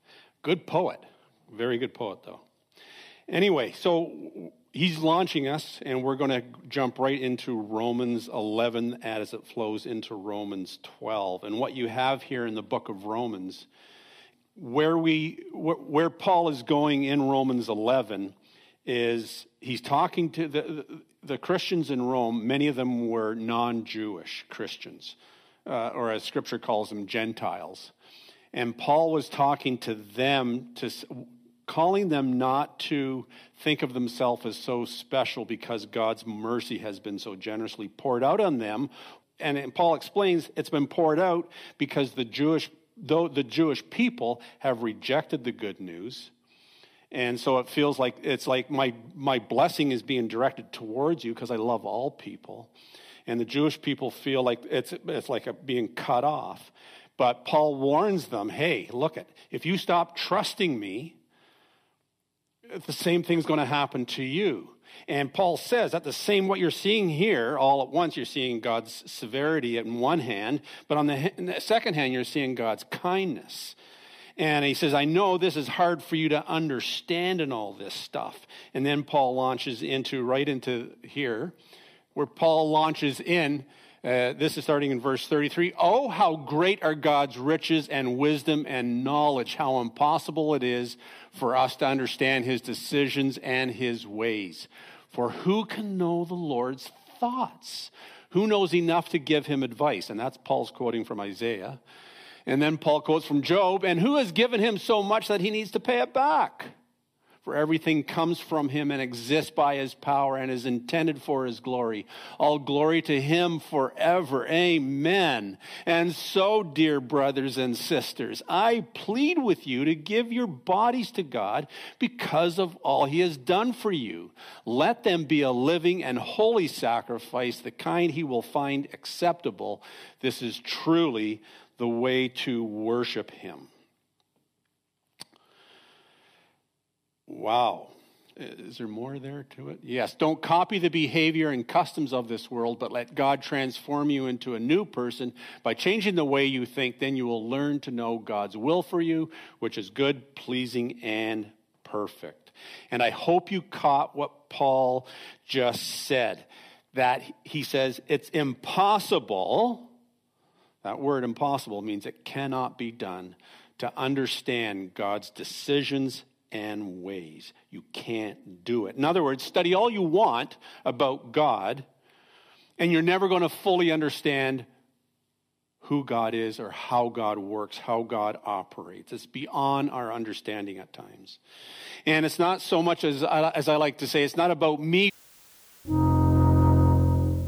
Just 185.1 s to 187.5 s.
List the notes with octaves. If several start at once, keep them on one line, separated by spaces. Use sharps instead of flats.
F1 D#4